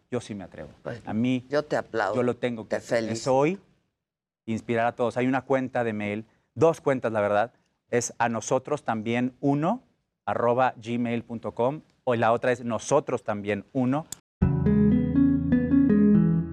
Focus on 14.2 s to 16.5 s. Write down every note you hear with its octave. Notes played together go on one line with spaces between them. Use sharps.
E2 C#3 F#3
G#3
B3
C#4
B3
C#4
G#3
E3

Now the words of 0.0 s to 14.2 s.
Yo sí me atrevo. a mí, Pues, Yo te aplaudo. yo lo tengo que Te felicito. Es hoy inspirar a todos. Hay una cuenta de mail, dos cuentas, la verdad. Es a nosotros también uno, arroba gmail.com, o la otra es nosotros también uno,